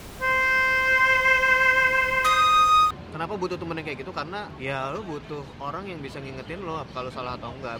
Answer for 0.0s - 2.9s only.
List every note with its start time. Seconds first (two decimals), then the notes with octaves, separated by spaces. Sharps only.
0.22 C5
2.24 D#6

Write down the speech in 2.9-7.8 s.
kenapa butuh temen yang kayak gitu? Karena ya lu butuh orang yang bisa ngingetin lo kalau salah atau enggak.